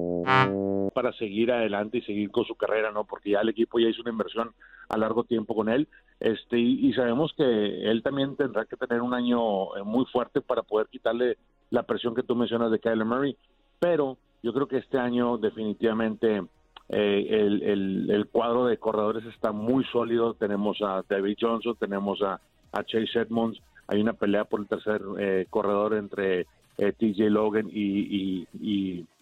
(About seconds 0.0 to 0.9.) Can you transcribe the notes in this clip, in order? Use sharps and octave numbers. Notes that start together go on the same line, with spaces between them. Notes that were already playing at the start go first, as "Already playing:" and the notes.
Already playing: F2
G2 C3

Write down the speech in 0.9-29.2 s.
para seguir adelante y seguir con su carrera, ¿no? Porque ya el equipo ya hizo una inversión a largo tiempo con él este, y, sabemos que él también tendrá que tener un año eh, muy fuerte para poder quitarle la presión que tú mencionas de Kyler Murray, pero yo creo que este año definitivamente el, el, cuadro de corredores está muy sólido. Tenemos a David Johnson, tenemos a, a Chase Edmonds. Hay una pelea por el tercer corredor entre TJ Logan y, y,